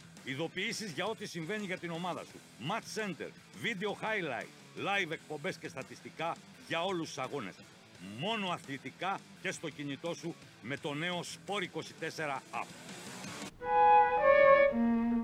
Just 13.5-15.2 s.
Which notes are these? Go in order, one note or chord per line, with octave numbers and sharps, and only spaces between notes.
B4 G#5
C#5 D5
A#3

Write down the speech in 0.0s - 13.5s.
Ειδοποιήσεις για ό,τι συμβαίνει για την ομάδα σου. Match Center, Video Highlight, Live εκπομπές και στατιστικά για όλους τους αγώνες. Μόνο αθλητικά και στο κινητό σου με το νέο Sport 24 app.